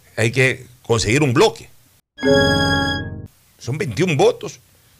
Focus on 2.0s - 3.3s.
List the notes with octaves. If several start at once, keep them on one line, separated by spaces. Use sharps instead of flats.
F1 G#2 D#3 C4 C#4 G#4 C#5 G#6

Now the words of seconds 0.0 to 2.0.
hay que conseguir un bloque.